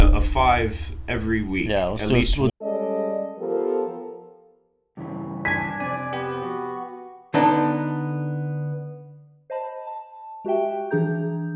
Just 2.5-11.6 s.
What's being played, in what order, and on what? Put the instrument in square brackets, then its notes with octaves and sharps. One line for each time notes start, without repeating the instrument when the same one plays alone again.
[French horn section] G3 G#3 C#4 A4 D5 D#5
F3 B3 G4 A4 A#4
[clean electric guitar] G2 C#3 E3
[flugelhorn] D4 [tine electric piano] G#5 G#6 [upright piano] B6
[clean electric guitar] F2 C3 [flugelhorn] D5 [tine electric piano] G#5
[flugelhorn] B3 [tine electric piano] G4
[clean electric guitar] F#4
[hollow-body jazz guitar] D3 B3 D4 D#4
[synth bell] C5 D#5 A5 B5
A5
G#3 F#4 G4 E5 G5
E3 F3 D4 G#4 A#5 G6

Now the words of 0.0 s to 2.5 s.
a, a five every week. Yeah, let's at do- least we'll